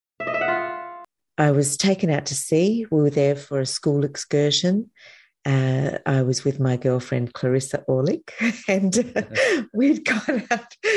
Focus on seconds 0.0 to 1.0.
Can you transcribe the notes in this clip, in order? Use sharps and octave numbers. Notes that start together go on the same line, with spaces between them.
E5
D#5
E5
F#5
F4